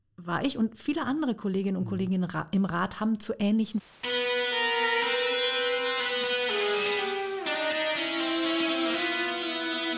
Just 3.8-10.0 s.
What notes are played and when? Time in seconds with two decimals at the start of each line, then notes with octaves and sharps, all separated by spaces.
4.04 B3 B4
4.54 A#4
5.02 C4 B4
5.51 B4
6.00 B3 B4
6.24 B3
6.49 A3 G#4
6.61 G#3
6.74 G3
6.86 B3
6.98 G4
7.46 D4 D#4
7.71 D4
7.95 C#4 E4
8.20 C4
8.44 C#4
8.60 C#4
8.69 C4
8.85 A#3
8.93 B3 F4
9.42 E4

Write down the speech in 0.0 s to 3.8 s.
war ich und viele andere Kolleginnen und Kollegen im Ra- im Rat haben zu ähnlichen